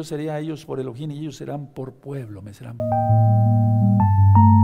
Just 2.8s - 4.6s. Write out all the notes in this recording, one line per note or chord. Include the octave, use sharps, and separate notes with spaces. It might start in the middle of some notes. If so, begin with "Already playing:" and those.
Already playing: A2 A#3 D#5
A2 G5
A2
G3
A#3
A2
G3
G2 A5
G2
A3 A#5